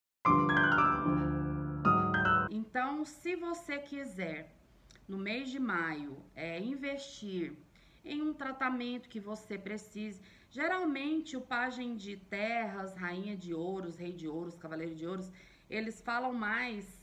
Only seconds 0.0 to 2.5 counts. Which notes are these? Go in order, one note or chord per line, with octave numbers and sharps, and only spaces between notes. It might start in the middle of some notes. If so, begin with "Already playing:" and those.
G2 D3 F3 C6 D6
G#6
G6
F#6
F6
D6 E6
D2 D3 F3
G#2 D#3 F#3 D#6 F6
G6
E6 F#6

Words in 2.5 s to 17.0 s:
Então, se você quiser, no mês de maio, é, investir em um tratamento que você precise, geralmente o pajem de terras, rainha de ouros, rei de ouros, cavaleiro de ouros, eles falam mais